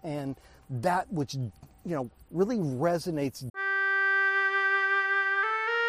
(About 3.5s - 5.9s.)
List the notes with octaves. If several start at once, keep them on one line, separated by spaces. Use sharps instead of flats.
G4
A4
A#4